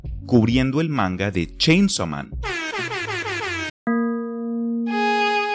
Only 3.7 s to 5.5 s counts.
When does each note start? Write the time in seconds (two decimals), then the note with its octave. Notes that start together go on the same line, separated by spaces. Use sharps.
3.87 A#3
4.90 G#4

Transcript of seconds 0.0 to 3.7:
cubriendo el manga de Chainsaw Man.